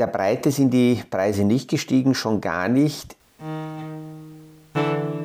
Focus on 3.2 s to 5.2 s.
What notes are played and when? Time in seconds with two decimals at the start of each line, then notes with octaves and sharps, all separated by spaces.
3.41 D#3
4.75 D3 E3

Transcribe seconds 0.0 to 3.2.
der Breite sind die Preise nicht gestiegen, schon gar nicht